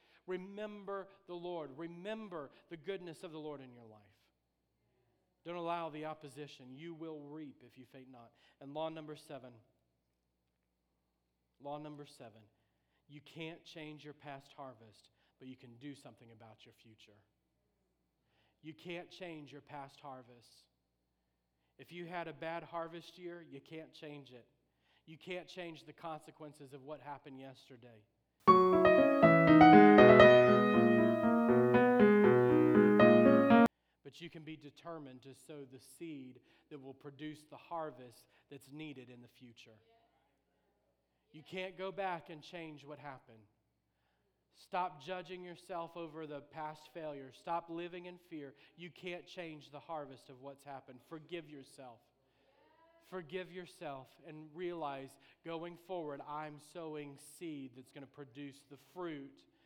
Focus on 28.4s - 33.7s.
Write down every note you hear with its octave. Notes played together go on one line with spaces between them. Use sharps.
F#3 C#6
E4
D#5
C#4
E3 E5
D#4
F#5
G#3
B2 D#5
E5
B3 D#5
G#3
A#2
E4
A#3
B2
B3
G#3
B2
D#4
G#3
A#2 D#5
C#4
A#3